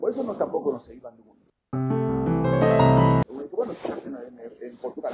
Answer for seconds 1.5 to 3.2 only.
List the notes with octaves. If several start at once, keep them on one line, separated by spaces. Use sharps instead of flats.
C3
A3
C2
E3
C3 C5
C#5
A3 D#5
E5
C2 A#5
E3 B5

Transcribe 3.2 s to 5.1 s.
Bueno, ¿qué hacen en, Portugal?